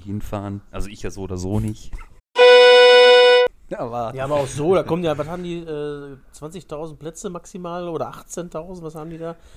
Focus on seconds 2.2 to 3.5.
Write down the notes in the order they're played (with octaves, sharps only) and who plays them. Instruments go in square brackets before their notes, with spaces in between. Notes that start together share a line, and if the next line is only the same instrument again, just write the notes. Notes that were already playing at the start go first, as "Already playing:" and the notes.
[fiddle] B4 F#5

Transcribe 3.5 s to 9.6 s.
Aber Ja, aber auch so, da kommen ja, was haben die, äh, 20.000 Plätze maximal oder 18.000, was haben die da?